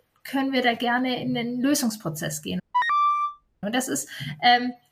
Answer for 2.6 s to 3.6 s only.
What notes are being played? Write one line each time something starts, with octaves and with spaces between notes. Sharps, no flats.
B5
A#6
D6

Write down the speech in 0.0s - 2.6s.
können wir da gerne in den Lösungsprozess gehen.